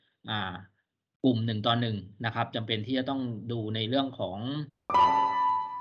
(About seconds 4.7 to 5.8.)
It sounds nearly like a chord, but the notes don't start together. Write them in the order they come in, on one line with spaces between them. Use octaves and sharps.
D6 B5 A5